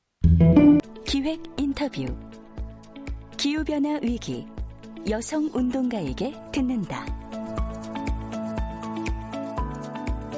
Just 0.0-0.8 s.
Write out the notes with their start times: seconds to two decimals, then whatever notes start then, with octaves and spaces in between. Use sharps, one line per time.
0.24 E2
0.40 E3
0.56 D4